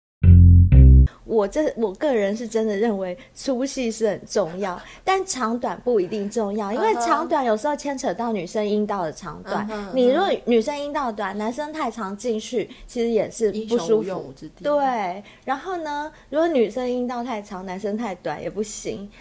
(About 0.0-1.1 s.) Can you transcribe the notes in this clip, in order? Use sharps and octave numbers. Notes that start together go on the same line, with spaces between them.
F1
C2